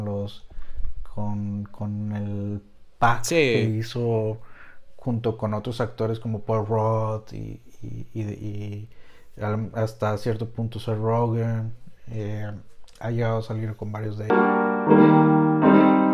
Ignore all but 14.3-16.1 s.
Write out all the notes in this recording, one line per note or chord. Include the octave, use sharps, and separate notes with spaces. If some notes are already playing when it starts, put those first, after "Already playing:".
Already playing: G3 A#3 D4 F#4 A#4
D#3 G3 A#3
G3 C4 D#4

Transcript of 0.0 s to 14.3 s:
los con, con el pack Sí. que hizo junto con otros actores como Paul Roth y, y- y- y al- hasta cierto punto Sir Rogen eh, ha llegado a salir con varios de